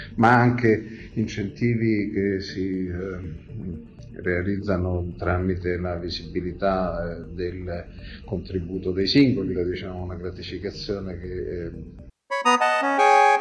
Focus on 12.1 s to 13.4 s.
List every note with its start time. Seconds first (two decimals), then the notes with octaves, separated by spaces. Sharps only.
12.31 C#5 B5
12.45 B3 A#5 D#6
12.61 D#5 F#5 A5
12.82 C#4
12.98 G#4 C#5 G5 G#5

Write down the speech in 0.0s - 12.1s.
ma anche incentivi che si eh, realizzano tramite la visibilità eh, del contributo dei singoli, diciamo una gratificazione che eh,